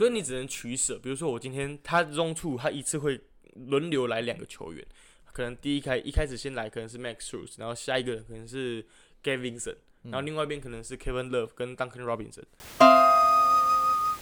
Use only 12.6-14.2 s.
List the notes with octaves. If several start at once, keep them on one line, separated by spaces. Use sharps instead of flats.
C4 E5 F5 D#6